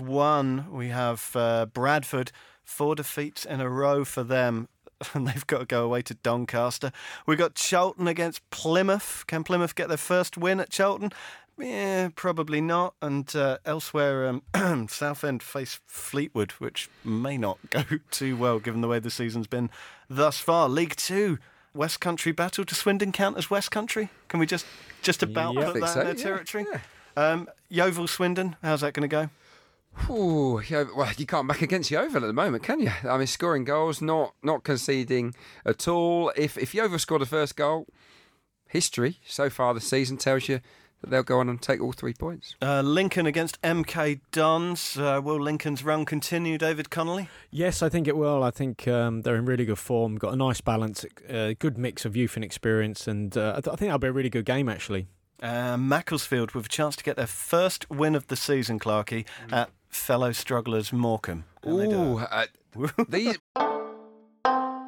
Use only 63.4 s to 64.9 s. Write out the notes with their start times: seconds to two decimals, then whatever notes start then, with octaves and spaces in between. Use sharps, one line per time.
63.56 C4
63.60 A3 D4
64.45 C4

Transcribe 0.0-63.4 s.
One, we have uh, Bradford. Four defeats in a row for them and they've got to go away to Doncaster. We've got Charlton against Plymouth. Can Plymouth get their first win at Charlton? Yeah, probably not. And uh, elsewhere, um, Southend face Fleetwood, which may not go too well given the way the season's been thus far. League Two, West Country battle. to Swindon count as West Country? Can we just just about yep. put that so, in their territory? Yeah. Um, Yeovil Swindon, how's that going to go? Ooh, yeah, well, you can't back against Yeovil at the moment, can you? I mean, scoring goals, not not conceding at all. If if Yeovil scored the first goal, history so far this season tells you that they'll go on and take all three points. Uh, Lincoln against MK Dons. Uh, will Lincoln's run continue, David Connolly? Yes, I think it will. I think um, they're in really good form, got a nice balance, a uh, good mix of youth and experience, and uh, I, th- I, think that'll be a really good game, actually. Uh, Macclesfield with a chance to get their first win of the season, Clarkey, mm. at fellow strugglers Morecambe. Ooh, uh, these,